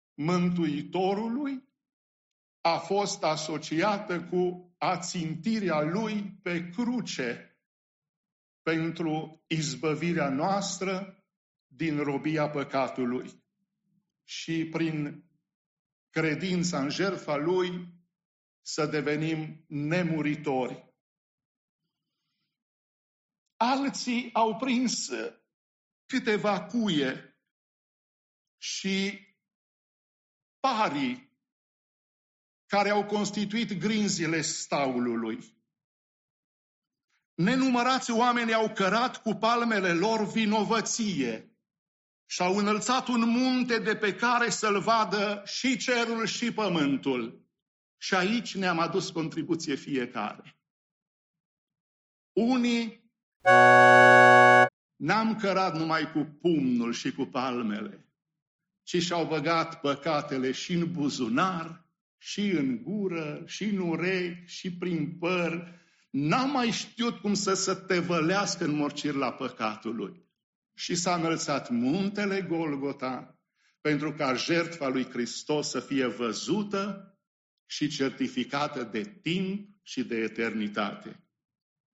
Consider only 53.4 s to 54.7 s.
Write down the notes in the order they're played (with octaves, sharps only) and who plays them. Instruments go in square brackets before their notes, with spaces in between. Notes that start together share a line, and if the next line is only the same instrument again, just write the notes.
[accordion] B2 C#5 F#5